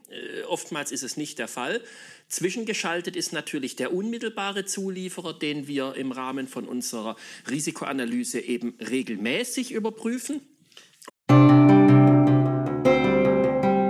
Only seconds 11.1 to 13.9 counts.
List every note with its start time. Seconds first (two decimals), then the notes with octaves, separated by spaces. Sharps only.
11.29 C3 D4 D5
11.49 C3
11.69 G3
11.88 C3
12.07 D2
12.27 C3
12.46 D2
12.66 D2
12.85 D2 C4 C5
13.04 G3
13.25 D2
13.44 D2
13.63 G3